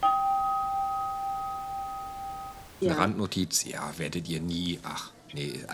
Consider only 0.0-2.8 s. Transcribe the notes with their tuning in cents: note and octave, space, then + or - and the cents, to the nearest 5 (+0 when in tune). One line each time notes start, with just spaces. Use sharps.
G5 +0 D#6 +20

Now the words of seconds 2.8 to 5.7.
eine Randnotiz. Ja, werdet ihr nie, ach, nee,